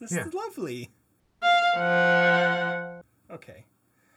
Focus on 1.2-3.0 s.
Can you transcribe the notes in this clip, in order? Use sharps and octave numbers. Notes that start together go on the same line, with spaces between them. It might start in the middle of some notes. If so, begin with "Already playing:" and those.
F5
F3 F#5